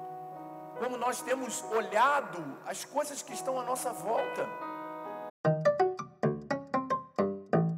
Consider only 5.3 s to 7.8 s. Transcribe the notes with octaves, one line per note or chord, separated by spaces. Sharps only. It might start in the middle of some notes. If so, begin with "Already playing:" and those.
D#3
D5
F#4
D6
D2
C#4
C4
C5
G2
A1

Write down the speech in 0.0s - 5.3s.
como nós temos olhado as coisas que estão à nossa volta.